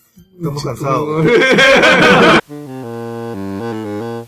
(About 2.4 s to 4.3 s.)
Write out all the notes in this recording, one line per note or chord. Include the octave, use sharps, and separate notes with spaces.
D3
C3
A#2
G2
A#2
A2
G#2
A#2